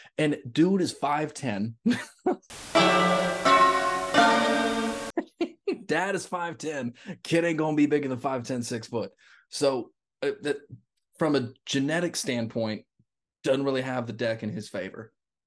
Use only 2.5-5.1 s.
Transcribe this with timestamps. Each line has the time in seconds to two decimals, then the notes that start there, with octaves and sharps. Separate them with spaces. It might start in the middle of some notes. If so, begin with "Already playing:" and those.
2.75 F3 E4 G4 A4 D5 E5
3.45 C#4 F4 F#4 E5
4.14 A3 C#4 D4 D5 F5
4.30 A#3